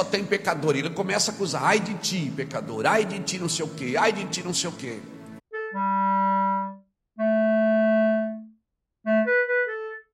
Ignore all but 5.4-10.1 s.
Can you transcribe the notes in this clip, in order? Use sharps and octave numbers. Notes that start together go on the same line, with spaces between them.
A4
G3
A3
A3
B4
B4
A4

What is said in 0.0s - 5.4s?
tem pecador. Ele começa a acusar: ai de ti, pecador, ai de ti, não sei o que, ai de ti, não sei o que.